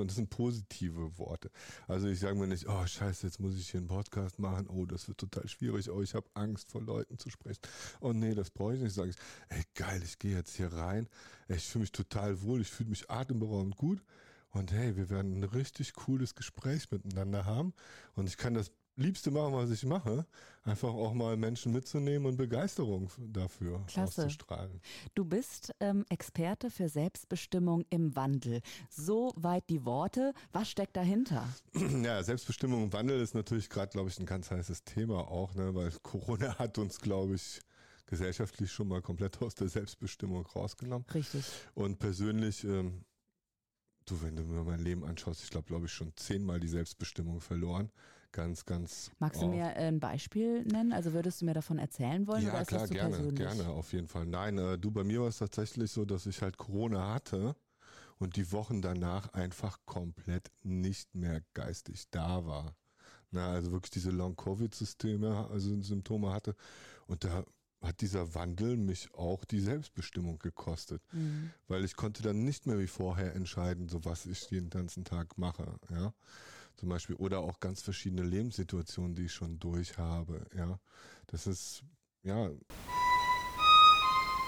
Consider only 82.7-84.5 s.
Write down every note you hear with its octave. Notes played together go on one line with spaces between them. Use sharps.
B5
D#6
C6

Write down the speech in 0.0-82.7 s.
Und das sind positive Worte. Also ich sage mir nicht, oh scheiße, jetzt muss ich hier einen Podcast machen. Oh, das wird total total schwierig. Oh, ich habe Angst vor Leuten zu sprechen. Oh nee, das brauche ich nicht. Sage ich, ey geil, ich gehe jetzt hier rein. Ey, ich fühle mich total wohl. Ich fühle mich atemberaubend gut. Und hey, wir werden ein richtig cooles Gespräch miteinander haben. Und ich kann das Liebste machen, was ich mache, einfach auch mal Menschen mitzunehmen und Begeisterung dafür Klasse. auszustrahlen. Du bist ähm, Experte für Selbstbestimmung im Wandel. So weit die Worte. Was steckt dahinter? Ja, Selbstbestimmung im Wandel ist natürlich gerade, glaube ich, ein ganz heißes Thema auch, ne, weil Corona hat uns, glaube ich, gesellschaftlich schon mal komplett aus der Selbstbestimmung rausgenommen. Richtig. Und persönlich ähm, Du, wenn du mir mein Leben anschaust, ich glaube, glaube ich, schon zehnmal die Selbstbestimmung verloren. Ganz, ganz. Magst du mir ein Beispiel nennen? Also würdest du mir davon erzählen wollen? Ja, klar, gerne, persönlich? gerne, auf jeden Fall. Nein, äh, du, bei mir war es tatsächlich so, dass ich halt Corona hatte und die Wochen danach einfach komplett nicht mehr geistig da war. Na, also wirklich diese Long-Covid-Systeme, also Symptome hatte. Und da hat dieser Wandel mich auch die Selbstbestimmung gekostet, mhm. weil ich konnte dann nicht mehr wie vorher entscheiden, so was ich den ganzen Tag mache, ja, zum Beispiel oder auch ganz verschiedene Lebenssituationen, die ich schon durch habe, ja, das ist ja